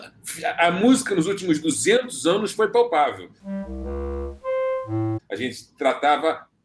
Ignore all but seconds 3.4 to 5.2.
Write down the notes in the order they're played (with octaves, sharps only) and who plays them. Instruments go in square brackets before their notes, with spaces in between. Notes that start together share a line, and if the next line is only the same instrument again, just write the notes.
[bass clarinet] G3
C2
C#2
C5
A2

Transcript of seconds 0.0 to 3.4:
A música nos últimos 200 anos foi palpável.